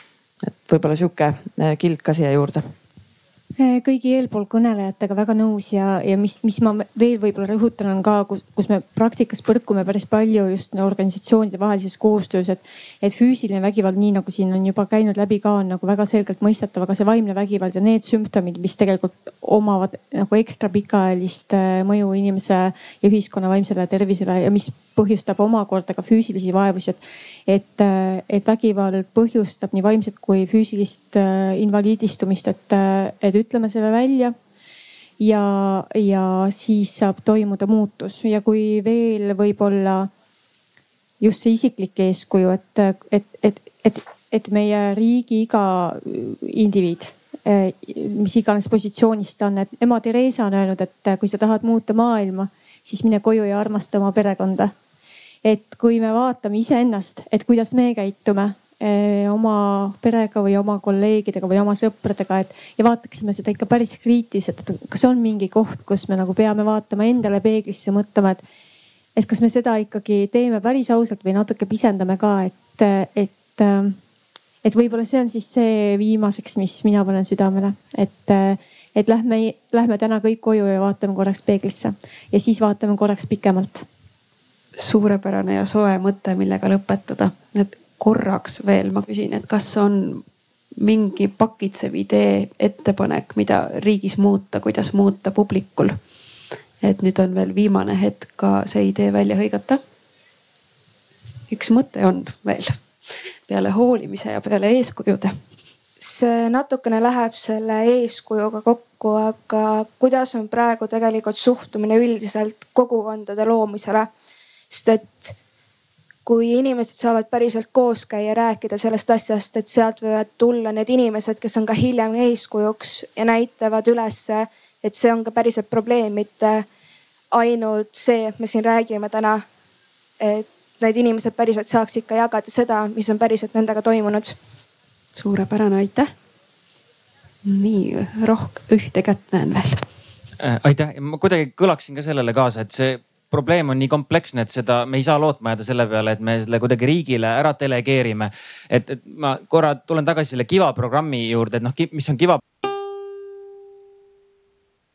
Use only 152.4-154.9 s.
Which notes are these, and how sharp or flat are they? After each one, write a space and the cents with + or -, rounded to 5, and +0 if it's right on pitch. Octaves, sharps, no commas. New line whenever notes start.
G4 +25